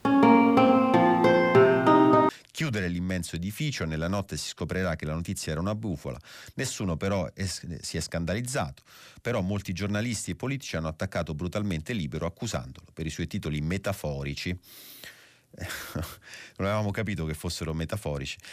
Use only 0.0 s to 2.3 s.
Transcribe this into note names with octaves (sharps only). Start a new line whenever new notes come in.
C#4
A#3
C4
F3
C5
C3
D#4
D#4